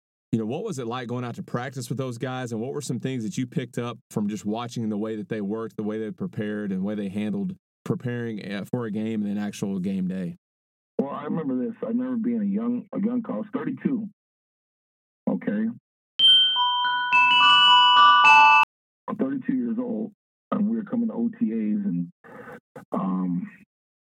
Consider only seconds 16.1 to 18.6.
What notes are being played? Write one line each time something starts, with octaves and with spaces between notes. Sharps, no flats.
G7
F#6
B5
F#6
B5 E7
F#7
D6 F#6
F#7
B5
D6 F#6
A5 E7